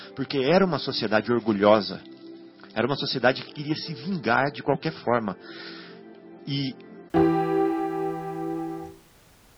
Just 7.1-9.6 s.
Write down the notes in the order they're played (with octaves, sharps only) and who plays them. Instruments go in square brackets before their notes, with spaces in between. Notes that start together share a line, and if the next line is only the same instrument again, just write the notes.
[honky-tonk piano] E3 G4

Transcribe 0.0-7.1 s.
porque era uma sociedade orgulhosa. Era uma sociedade que queria se vingar de qualquer forma. E